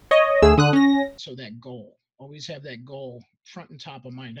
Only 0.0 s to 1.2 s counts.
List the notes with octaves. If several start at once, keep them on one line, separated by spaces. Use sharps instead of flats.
C#5 D#5
D2 A3 G#4 E6
D3 D#6 F#6
C#4 A#6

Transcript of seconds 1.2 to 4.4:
So, that goal. Always have that goal front and top of mind.